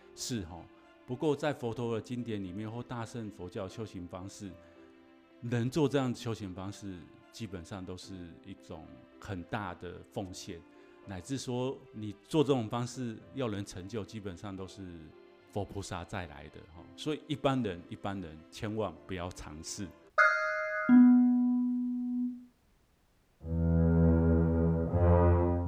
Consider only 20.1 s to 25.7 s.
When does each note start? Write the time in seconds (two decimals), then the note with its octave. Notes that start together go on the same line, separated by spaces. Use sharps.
20.18 D#5 D#6 F6 F#6 G#6 C7
20.89 B3
23.46 E2
24.89 F2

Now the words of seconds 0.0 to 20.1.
是哈。不过在佛陀的经典里面或大圣佛教修行方式，能做这样的修行方式，基本上都是一种很大的奉献，乃至说你做这种方式要能成就，基本上都是佛菩萨再来的哈。所以一般人一般人千万不要尝试。